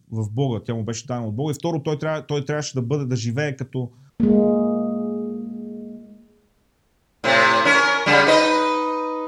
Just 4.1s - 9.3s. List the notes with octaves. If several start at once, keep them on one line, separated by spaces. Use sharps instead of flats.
G#3 A#3
A2 C3
C#4 A#4
C#3 G3
D#4 B4 D#5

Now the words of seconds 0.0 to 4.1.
в Бога, тя му беше дадена от Бога, и второ, той, трябва, той трябваше да бъде, да живее като